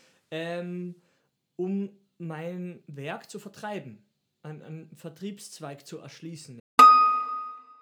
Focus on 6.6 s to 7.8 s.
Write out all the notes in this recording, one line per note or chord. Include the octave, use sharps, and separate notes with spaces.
D#6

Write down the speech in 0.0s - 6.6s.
ähm, um mein Werk zu vertreiben einen, einen Vertriebszweig zu erschließen.